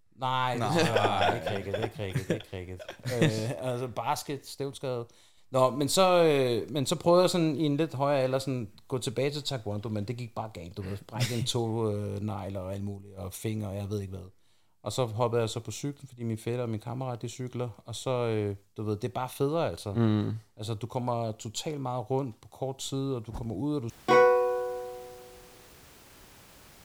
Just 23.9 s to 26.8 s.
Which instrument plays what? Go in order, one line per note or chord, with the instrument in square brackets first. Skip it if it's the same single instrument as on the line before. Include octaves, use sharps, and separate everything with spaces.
[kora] F#4 B4 F#5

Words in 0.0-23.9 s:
Nej, nej. Det, ikke cricket, det er cricket, det er cricket. øh, altså basket, stævskade. Nå, men så, øh, men så prøvede jeg sådan i en lidt højere alder sådan gå tilbage til taekwondo, men det gik bare galt, du ved. Brækte en to øh, negler og alt muligt, og fingre, og jeg ved ikke hvad. Og så hoppede jeg så på cyklen, fordi min fætter og min kammerat, de cykler, og så, øh, du ved, det er bare federe, altså. Mm. Altså, du kommer totalt meget rundt på kort tid, og du kommer ud, og du